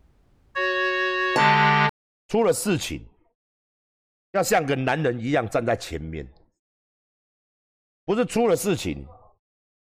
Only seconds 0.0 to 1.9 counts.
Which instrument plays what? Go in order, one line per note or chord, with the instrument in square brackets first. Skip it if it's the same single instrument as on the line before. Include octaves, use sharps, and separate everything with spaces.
[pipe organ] F#4 C#5
[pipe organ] D3 G#3 G4 [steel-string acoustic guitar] A5